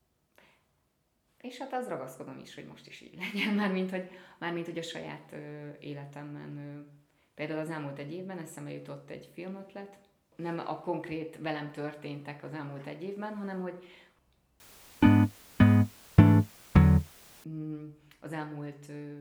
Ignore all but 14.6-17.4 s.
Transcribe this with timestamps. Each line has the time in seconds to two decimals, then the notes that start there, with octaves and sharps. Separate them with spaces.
15.03 G#2 G#3 B3 D4
15.60 G#2 G#3 B3
16.18 G#2 E3 A3 D4
16.75 E2 D3 F#3